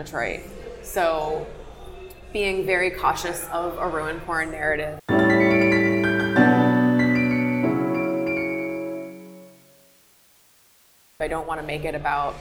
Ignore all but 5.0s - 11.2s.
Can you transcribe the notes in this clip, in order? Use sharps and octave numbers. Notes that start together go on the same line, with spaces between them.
A2 G3 C#4 E4 A6
A6
B6
C#7
D7
D7
B6
G6
G6
B2 F#3 B3 D4 A6
B6
D7
C#7
C#3 F#3 C#4 E4
D7
D7
C#7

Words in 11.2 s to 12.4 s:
I don't want to make it about